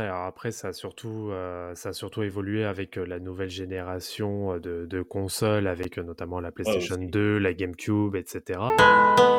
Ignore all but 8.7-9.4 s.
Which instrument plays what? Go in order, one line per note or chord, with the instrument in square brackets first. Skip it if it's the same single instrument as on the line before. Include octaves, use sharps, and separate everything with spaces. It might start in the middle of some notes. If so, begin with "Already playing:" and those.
Already playing: [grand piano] A4
[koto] G#3 [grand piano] B4
[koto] B3